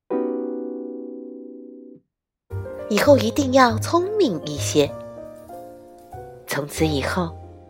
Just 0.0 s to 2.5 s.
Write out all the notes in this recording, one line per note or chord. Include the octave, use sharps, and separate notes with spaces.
B3 C#4 D#4 F#4 G4 B4